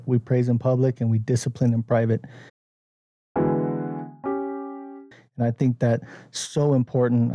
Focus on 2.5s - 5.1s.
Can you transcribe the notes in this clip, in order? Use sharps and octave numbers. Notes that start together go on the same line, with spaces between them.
D3 E3 G#3 B3 F#4
C#4 G4